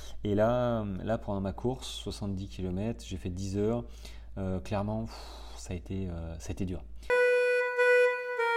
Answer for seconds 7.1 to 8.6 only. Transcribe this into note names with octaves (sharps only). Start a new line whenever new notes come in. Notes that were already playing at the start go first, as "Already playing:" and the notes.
Already playing: B4
B4
A#4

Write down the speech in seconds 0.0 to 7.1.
et là, là pendant ma course, 70 km, j'ai fait 10 heures. Euh, clairement, ça a été, ça a été dur.